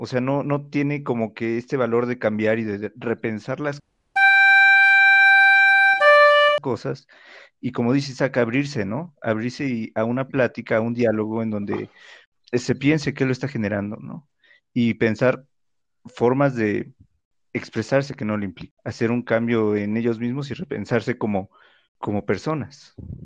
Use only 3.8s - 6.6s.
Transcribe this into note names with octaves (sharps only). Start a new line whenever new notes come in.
G5
D5